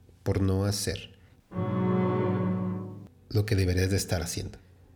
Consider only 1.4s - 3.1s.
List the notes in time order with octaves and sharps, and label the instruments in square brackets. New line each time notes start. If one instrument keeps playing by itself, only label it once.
[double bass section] G#2 B2 D3 F#3